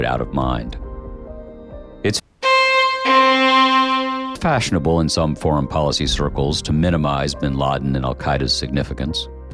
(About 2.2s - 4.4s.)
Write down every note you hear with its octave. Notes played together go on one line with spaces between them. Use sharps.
C5
C4